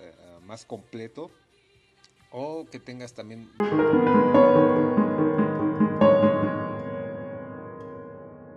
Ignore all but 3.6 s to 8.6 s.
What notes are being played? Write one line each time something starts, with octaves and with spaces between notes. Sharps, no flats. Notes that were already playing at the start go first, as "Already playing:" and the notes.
Already playing: G#3 G#4
D#3
A#4
B3
B4
G#3
B3 C#5
D#3
D#3
G#3
D#3
G#3
D#3
G#3
G#3 C#5
G#3
G#3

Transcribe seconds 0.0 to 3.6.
eh, más completo o que tengas también